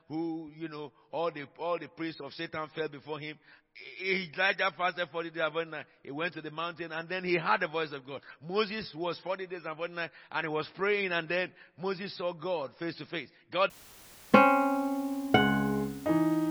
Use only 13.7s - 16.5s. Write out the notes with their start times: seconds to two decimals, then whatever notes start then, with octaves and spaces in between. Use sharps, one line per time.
14.34 C4 C#4
15.34 C#2 G#3 F#5
16.06 E3 D#4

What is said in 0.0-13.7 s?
who, you know, all the, all the priests of Satan fell before him. Elijah fasted 40 days and 40 nights. He went to the mountain and then he heard the voice of God. Moses was 40 days and 40 nights and he was praying and then Moses saw God face to face. God